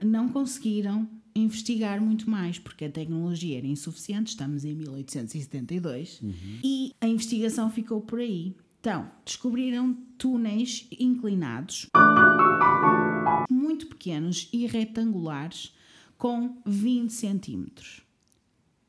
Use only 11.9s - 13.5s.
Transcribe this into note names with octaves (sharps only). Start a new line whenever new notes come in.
E3 A3 D4 D6 F#6
D6 F#6
C#6 E6
B5 D6
E3 A3 D4 A5 C#6
G#5 B5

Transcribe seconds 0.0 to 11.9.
não conseguiram investigar muito mais porque a tecnologia era insuficiente, estamos em 1872 e a investigação ficou por aí. Então, descobriram túneis inclinados,